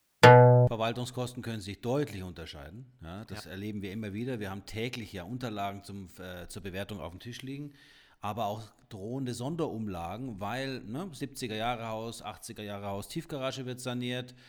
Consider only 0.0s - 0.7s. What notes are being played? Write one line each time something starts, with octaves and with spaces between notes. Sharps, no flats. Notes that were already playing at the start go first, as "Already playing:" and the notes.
B2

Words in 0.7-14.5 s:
Verwaltungskosten können sich deutlich unterscheiden. Ja, das ja. erleben wir immer wieder. Wir haben täglich ja Unterlagen zum, äh, zur Bewertung auf dem Tisch liegen. aber auch drohende Sonderumlagen, weil ne, 70er Jahre Haus, 80er Jahre Haus, Tiefgarage wird saniert,